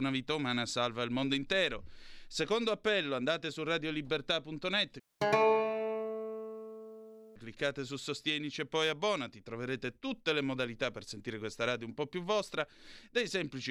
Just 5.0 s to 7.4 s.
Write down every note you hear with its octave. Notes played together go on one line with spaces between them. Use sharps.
G#3
A3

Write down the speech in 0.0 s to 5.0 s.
una vita umana salva il mondo intero. Secondo appello, andate su radiolibertà.net,